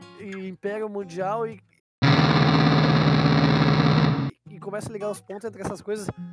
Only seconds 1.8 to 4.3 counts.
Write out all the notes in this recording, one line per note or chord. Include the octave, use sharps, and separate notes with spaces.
D#2 C#3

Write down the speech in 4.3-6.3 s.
e começa a ligar os pontos entre essas coisas